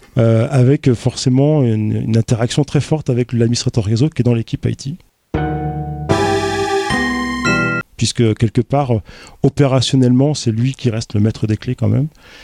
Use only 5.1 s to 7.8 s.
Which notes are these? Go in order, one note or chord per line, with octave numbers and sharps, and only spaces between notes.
D2 D3 D#3 F3 F#5
A1 G2 G#3 E4 G4 G#5 A6
C2 G#3 B3 C6 A#6 G7
B2 E3 G3 F6 B6 E7